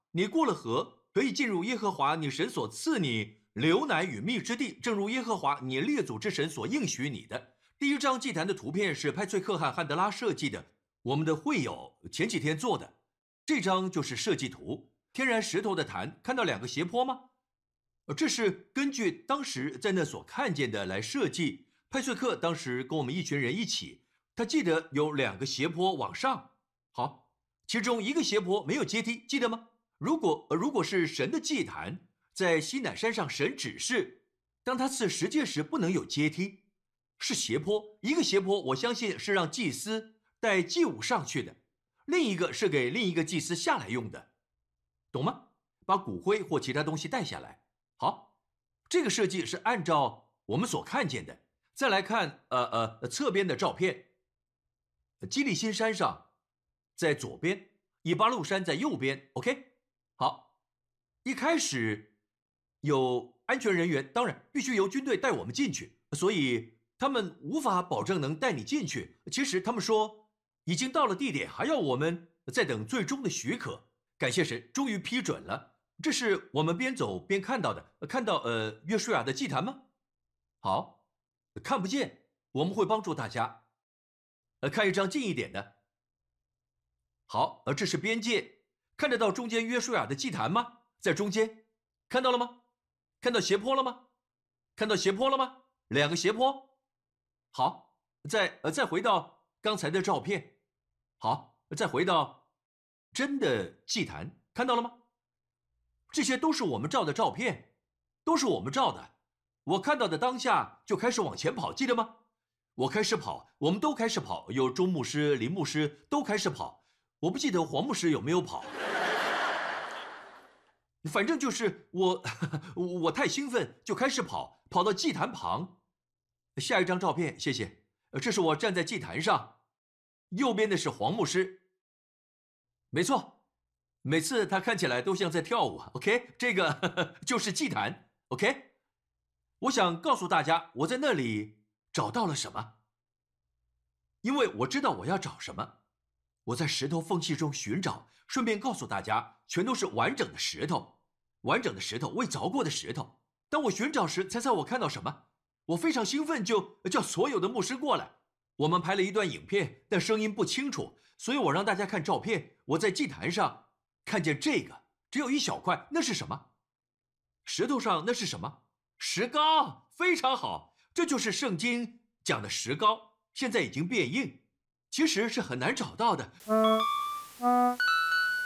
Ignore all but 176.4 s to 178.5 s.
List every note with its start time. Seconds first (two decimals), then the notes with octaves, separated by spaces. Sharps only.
176.49 A3
176.64 C#6
176.80 D6
177.42 B3
177.80 F#6
177.88 E6
178.12 F#6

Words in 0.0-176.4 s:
你过了河，可以进入耶和华你神所赐你流奶与蜜之地，正如耶和华你列祖之神所应许你的。第一张祭坛的图片是派翠克和汉德拉设计的，我们的会友前几天做的。这张就是设计图。天然石头的坛，看到两个斜坡吗？这是根据当时在那所看见的来设计。派翠克当时跟我们一群人一起。他记得有两个斜坡往上，好，其中一个斜坡没有阶梯，记得吗？如果呃如果是神的祭坛在西乃山上，神指示，当他赐十诫时不能有阶梯，是斜坡。一个斜坡，我相信是让祭司带祭物上去的，另一个是给另一个祭司下来用的，懂吗？把骨灰或其他东西带下来。好，这个设计是按照我们所看见的。再来看，呃呃，侧边的照片。基利新山上，在左边；以巴路山在右边。OK，好。一开始有安全人员，当然必须由军队带我们进去，所以他们无法保证能带你进去。其实他们说已经到了地点，还要我们再等最终的许可。感谢神，终于批准了。这是我们边走边看到的。看到呃约书亚的祭坛吗？好，看不见，我们会帮助大家。呃，看一张近一点的。好，呃，这是边界，看得到中间约书亚的祭坛吗？在中间，看到了吗？看到斜坡了吗？看到斜坡了吗？两个斜坡。好，再呃，再回到刚才的照片。好，再回到真的祭坛，看到了吗？这些都是我们照的照片，都是我们照的。我看到的当下就开始往前跑，记得吗？我开始跑，我们都开始跑，有钟牧师、林牧师都开始跑。我不记得黄牧师有没有跑，反正就是我，我太兴奋就开始跑，跑到祭坛旁。下一张照片，谢谢。这是我站在祭坛上，右边的是黄牧师。没错，每次他看起来都像在跳舞。OK，这个 就是祭坛。OK，我想告诉大家，我在那里。找到了什么？因为我知道我要找什么。我在石头缝隙中寻找，顺便告诉大家，全都是完整的石头，完整的石头，未凿过的石头。当我寻找时，猜猜我看到什么？我非常兴奋，就叫所有的牧师过来。我们拍了一段影片，但声音不清楚，所以我让大家看照片。我在祭坛上看见这个，只有一小块，那是什么？石头上那是什么？石膏，非常好。这就是圣经讲的石膏，现在已经变硬，其实是很难找到的。